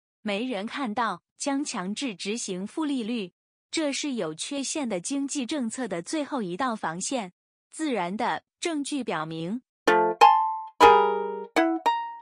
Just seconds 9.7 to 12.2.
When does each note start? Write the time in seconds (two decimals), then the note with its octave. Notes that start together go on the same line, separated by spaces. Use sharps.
9.87 F3 A3
10.21 G#5 A5 C6
10.81 G3 G#4 A#4 B5
11.56 E4 F#5
11.86 A#5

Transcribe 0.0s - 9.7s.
没人看到，将强制执行负利率。这是有缺陷的经济政策的最后一道防线。自然的证据表明。